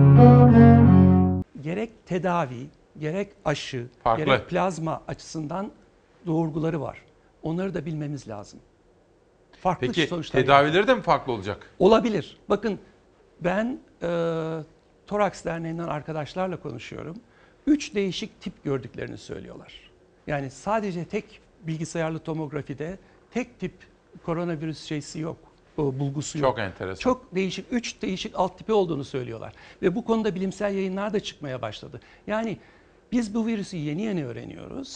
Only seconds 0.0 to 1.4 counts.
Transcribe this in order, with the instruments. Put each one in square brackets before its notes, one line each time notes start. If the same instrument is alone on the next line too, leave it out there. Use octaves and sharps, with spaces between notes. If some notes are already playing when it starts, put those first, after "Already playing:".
Already playing: [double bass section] F2 C#3
B3
F#2 C#3 A#3
F#3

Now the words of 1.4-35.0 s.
gerek tedavi, gerek aşı, Farklı. gerek plazma açısından doğurguları var. Onları da bilmemiz lazım. Farklı Peki sonuçlar tedavileri de mi farklı olacak? Olabilir. Bakın ben e, Toraks Derneği'nden arkadaşlarla konuşuyorum. Üç değişik tip gördüklerini söylüyorlar. Yani sadece tek bilgisayarlı tomografide tek tip koronavirüs şeysi yok. bulgusu yok. Çok enteresan. Çok değişik, üç değişik alt tipi olduğunu söylüyorlar. Ve bu konuda bilimsel yayınlar da çıkmaya başladı. Yani biz bu virüsü yeni yeni öğreniyoruz.